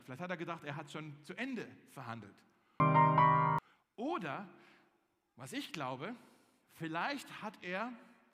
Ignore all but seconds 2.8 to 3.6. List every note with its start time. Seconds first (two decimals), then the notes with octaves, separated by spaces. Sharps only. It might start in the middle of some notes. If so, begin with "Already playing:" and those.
Already playing: C3 D#3 G3 C6 D6
2.94 A#5 C6
3.18 B5 C#6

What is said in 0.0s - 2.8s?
Vielleicht hat er gedacht, er hat schon zu Ende verhandelt.